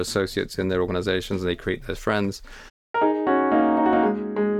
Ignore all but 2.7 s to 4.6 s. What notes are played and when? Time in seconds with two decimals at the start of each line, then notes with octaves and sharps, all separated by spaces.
2.94 A#4
3.01 D#4 G#4
3.27 C#4 F#4
3.51 A#3 D#4
3.77 D#4
3.86 F#4
3.93 A#3 D#4
4.03 G#3
4.36 G#3